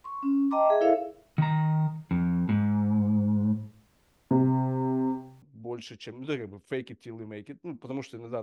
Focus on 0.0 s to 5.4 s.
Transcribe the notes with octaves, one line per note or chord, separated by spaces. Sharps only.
C6 C#6
C#4
D#5 G5 A5 A#5 C6 D6
G#4 E5
E4 A4 A#4 C#5 E5 F5
D#3 A#5
F2
G#2
C3